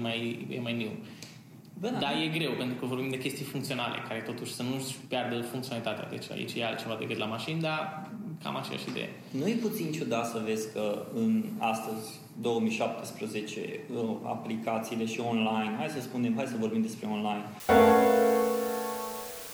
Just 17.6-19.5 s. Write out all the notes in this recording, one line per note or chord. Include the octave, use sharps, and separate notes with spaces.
A3 C#4 A#4 B4 F5 F#5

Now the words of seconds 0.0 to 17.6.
mai, e mai new. Bă, da. Dar e greu, pentru că vorbim de chestii funcționale, care totuși să nu-și piardă funcționalitatea. Deci aici e altceva decât la mașini, dar cam aceeași idee. Nu e puțin ciudat să vezi că în astăzi, 2017, uh, aplicațiile și online, hai să spunem, hai să vorbim despre online,